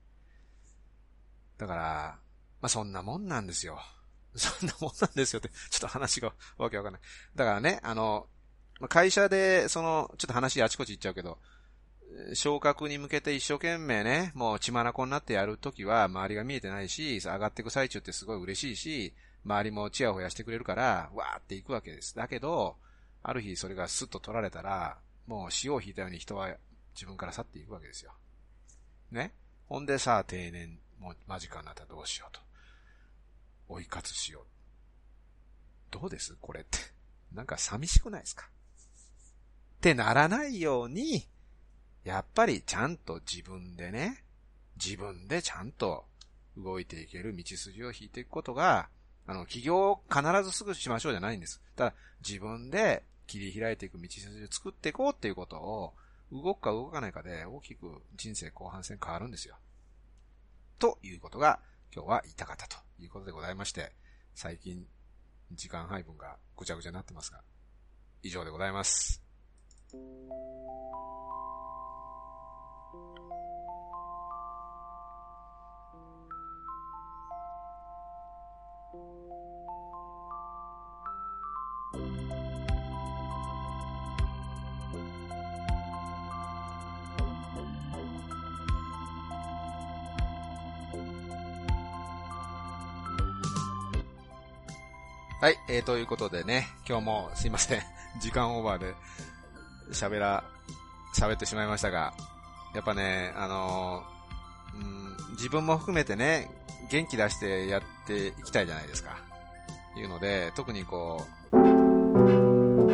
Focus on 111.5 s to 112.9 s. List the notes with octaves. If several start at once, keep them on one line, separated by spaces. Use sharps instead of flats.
F#3 A3 C4 G4
B2 G3 B3
F#3 A3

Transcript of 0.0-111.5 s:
だから、まあそんなもんなんですよ。そんなもんなんですよって、ちょっと話がわけわかんない。だからね、あの、会社で、その、ちょっと話あちこち行っちゃうけど、昇格に向けて一生懸命ね、もう血眼になってやるときは周りが見えてないし、上がっていく最中ってすごい嬉しいし、周りもチヤホヤしてくれるから、わーって行くわけです。だけど、ある日それがスッと取られたら、もう潮を引いたように人は自分から去っていくわけですよ。ね？ほんでさあ定年も間近になったらどうしようと。追い活しよう。どうです？これって。なんか寂しくないですか？ってならないように、やっぱりちゃんと自分でね、自分でちゃんと動いていける道筋を引いていくことが、あの、起業を必ずすぐしましょうじゃないんです。ただ、自分で切り開いていく道筋を作っていこうっていうことを、動くか動かないかで大きく人生後半戦変わるんですよ。ということが今日は言いたかったということでございまして、最近時間配分がぐちゃぐちゃになってますが、以上でございます。はい、えー、ということでね、今日もすいません。時間オーバーで喋ら、喋ってしまいましたが、やっぱね、あのー、うん、自分も含めてね、元気出してやっていきたいじゃないですか。いうので、特にこ